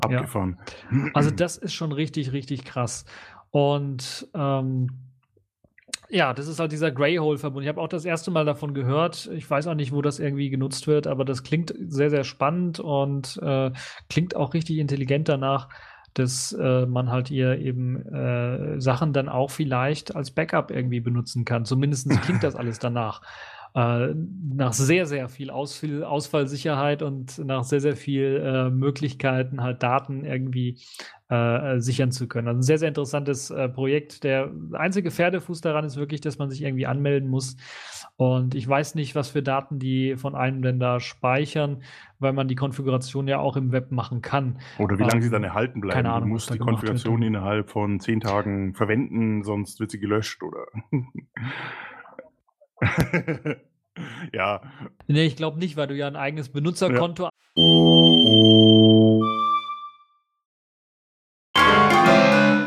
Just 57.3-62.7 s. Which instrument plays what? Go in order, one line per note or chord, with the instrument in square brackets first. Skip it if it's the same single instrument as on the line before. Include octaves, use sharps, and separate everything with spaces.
[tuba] E2 [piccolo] G7
[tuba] A2
[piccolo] D6
[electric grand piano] D#2 C7 [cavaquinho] C#5 F5 C#6 [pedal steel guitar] C6
[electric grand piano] G2 D3 G#3 [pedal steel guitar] F#5
[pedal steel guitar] E3 C4 F5 [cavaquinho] F4 D#6 [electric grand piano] G5 C#6
[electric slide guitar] G#3 C#5 [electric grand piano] C5 E5 F6 [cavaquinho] D6
[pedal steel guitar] D4 [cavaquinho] B4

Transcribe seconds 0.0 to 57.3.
Abgefahren. Ja. Also das ist schon richtig, richtig krass. Und ähm, ja, das ist halt dieser Greyhole-Verbund. Ich habe auch das erste Mal davon gehört. Ich weiß auch nicht, wo das irgendwie genutzt wird, aber das klingt sehr, sehr spannend und äh, klingt auch richtig intelligent danach, dass äh, man halt hier eben äh, Sachen dann auch vielleicht als Backup irgendwie benutzen kann. Zumindest klingt das alles danach. Äh, nach sehr, sehr viel Ausfall, Ausfallsicherheit und nach sehr, sehr viel äh, Möglichkeiten, halt Daten irgendwie äh, sichern zu können. Also ein sehr, sehr interessantes äh, Projekt. Der einzige Pferdefuß daran ist wirklich, dass man sich irgendwie anmelden muss. Und ich weiß nicht, was für Daten die von einem denn da speichern, weil man die Konfiguration ja auch im Web machen kann. Oder wie lange ähm, sie dann erhalten bleiben. Keine Ahnung, du musst die Konfiguration innerhalb von zehn Tagen verwenden, sonst wird sie gelöscht oder. ja. Nee, ich glaube nicht, weil du ja ein eigenes Benutzerkonto ja.